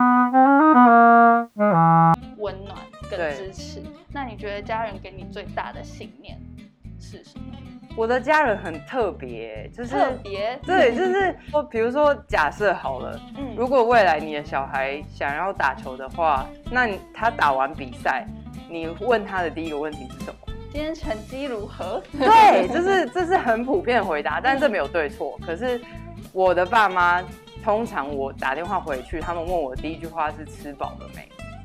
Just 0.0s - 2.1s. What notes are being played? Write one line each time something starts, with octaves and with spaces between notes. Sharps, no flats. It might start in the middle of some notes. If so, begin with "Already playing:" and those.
Already playing: B3
C4
C#4
D#4
B3
A#3
G#3
E3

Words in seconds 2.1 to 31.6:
温暖跟支持，那你觉得家人给你最大的信念是什么？我的家人很特别，就是特别，对，就是说，比如说假设好了，嗯，如果未来你的小孩想要打球的话，那他打完比赛，你问他的第一个问题是什么？今天成绩如何？对，就是 这是很普遍回答，但这没有对错。可是我的爸妈，通常我打电话回去，他们问我第一句话是吃饱了没？